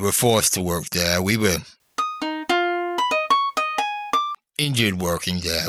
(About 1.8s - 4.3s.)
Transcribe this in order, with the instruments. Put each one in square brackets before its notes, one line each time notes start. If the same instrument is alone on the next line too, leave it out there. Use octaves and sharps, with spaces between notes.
[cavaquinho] D#6
D#4
F4
B5
D#5
C#6
D#5
G#5
D6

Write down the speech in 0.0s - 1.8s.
were forced to work there. We were